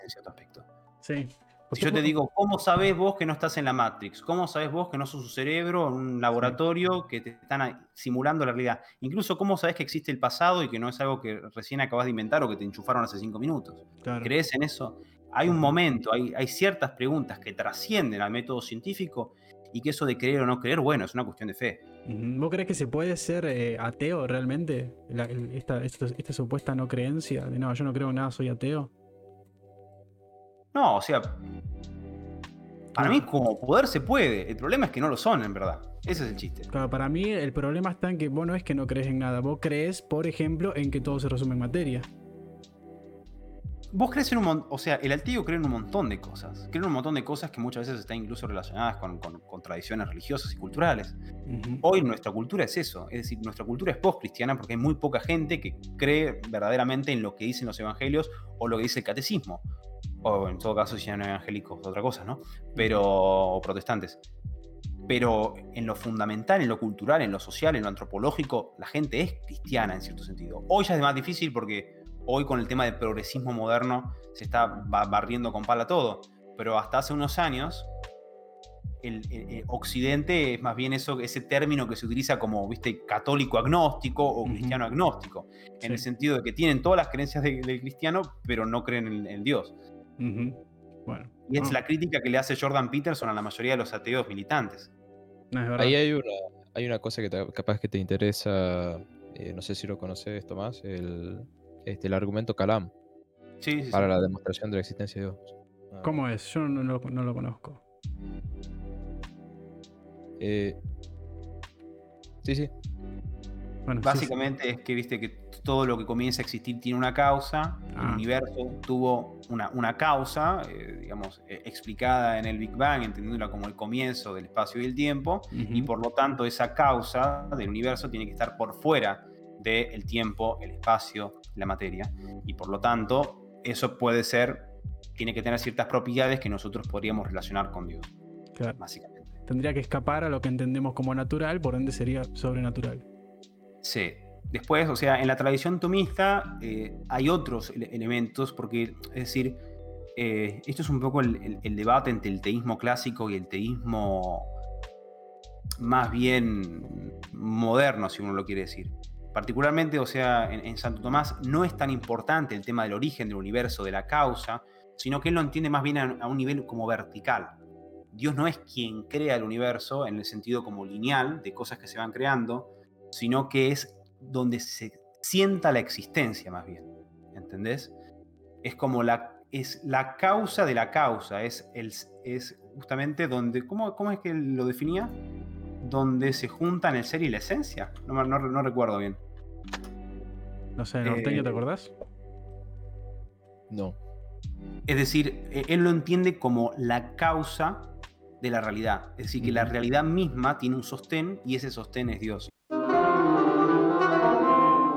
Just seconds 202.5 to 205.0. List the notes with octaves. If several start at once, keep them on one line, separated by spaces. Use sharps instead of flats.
C3 D#4
C3
F#4
F3 F4
F3
E3 F#4
D#3
D3 G4
D3
E3 G4
E3
E3
F3
E3 F#4
E3 E4
E3 A#3
E3 B3
F3 C4
E3
D#3
D3